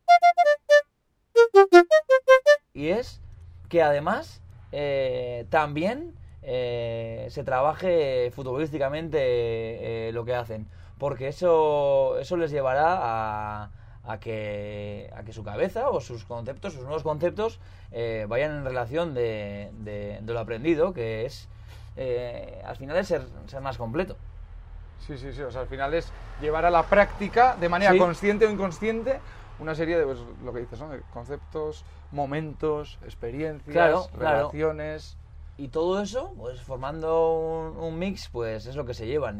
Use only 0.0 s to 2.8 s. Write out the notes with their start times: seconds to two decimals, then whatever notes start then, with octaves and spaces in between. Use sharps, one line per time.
0.08 F5
0.22 F5
0.37 F5
0.45 D5
0.70 D5
1.36 A#4
1.54 G4
1.72 F4
1.91 D#5
2.09 C5
2.28 C5
2.46 D5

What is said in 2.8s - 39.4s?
Y es que además eh, también eh, se trabaje futbolísticamente eh, lo que hacen. Porque eso, eso les llevará a, a que, a que su cabeza o sus conceptos, sus nuevos conceptos, eh, vayan en relación de, de- de lo aprendido, que es, al final, es ser, ser más completo. Sí, sí, sí. O sea, al final es llevar a la práctica, de manera Sí. consciente o inconsciente, una serie de, pues, lo que dices, ¿no? De conceptos, momentos, experiencias, Claro, claro. Y todo eso, pues formando un, un mix, pues es lo que se llevan.